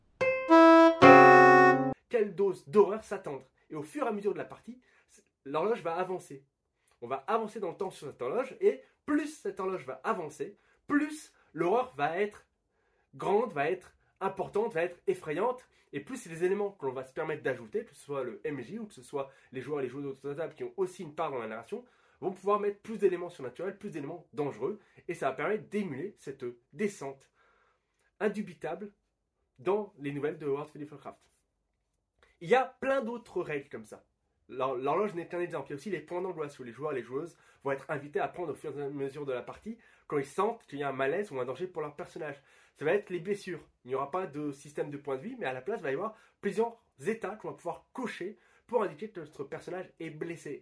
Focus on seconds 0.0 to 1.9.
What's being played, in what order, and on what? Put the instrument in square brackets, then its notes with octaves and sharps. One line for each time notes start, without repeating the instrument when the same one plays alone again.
[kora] C5
[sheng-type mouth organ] E4
[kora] C#3 C4 [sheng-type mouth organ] F#4